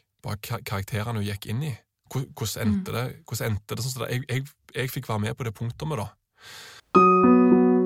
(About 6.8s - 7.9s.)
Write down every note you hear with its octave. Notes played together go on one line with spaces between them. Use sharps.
F#3 D#6
B3
F#3